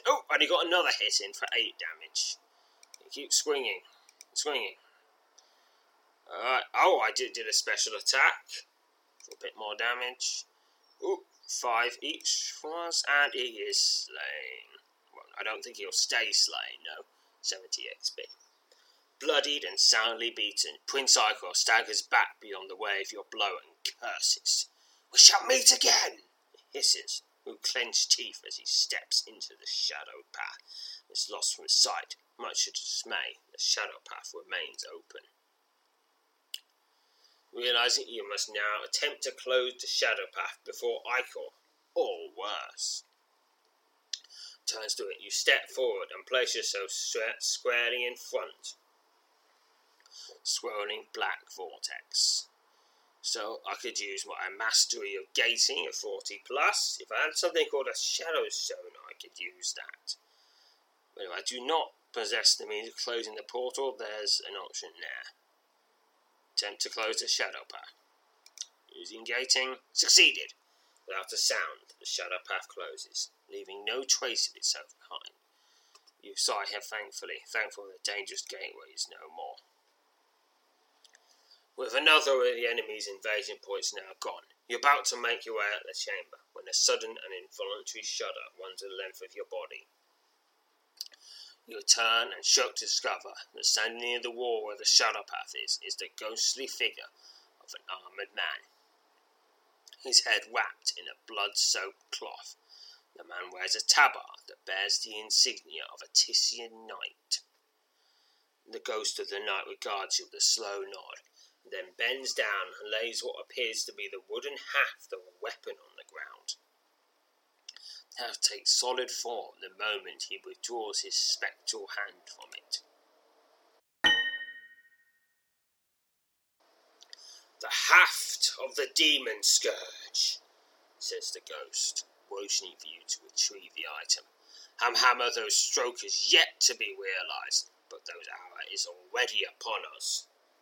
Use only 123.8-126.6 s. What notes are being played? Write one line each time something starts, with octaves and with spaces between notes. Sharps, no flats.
A#6 F#7